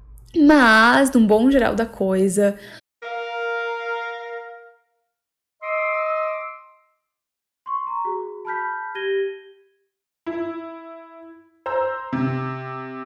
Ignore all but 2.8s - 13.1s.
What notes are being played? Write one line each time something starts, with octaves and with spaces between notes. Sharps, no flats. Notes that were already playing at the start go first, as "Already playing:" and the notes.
A#4 F5
D#5 C6 D6 E6
C6 C#6
A#5
F#4 G#4
A5 B5 F6 G6 B6
G4 G#6 A#6 D#7 G7
E4
C5 A#5 E6
C3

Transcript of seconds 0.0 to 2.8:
Mas, num bom geral da coisa,